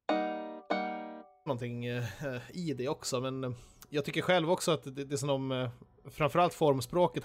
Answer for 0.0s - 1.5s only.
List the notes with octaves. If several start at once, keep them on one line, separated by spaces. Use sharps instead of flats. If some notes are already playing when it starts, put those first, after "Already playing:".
G3 A#3 D#4 F#5
G3 A#3 D#4 F#5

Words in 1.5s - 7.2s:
någonting i det också, men jag tycker själv också att det, det som om, framförallt formspråket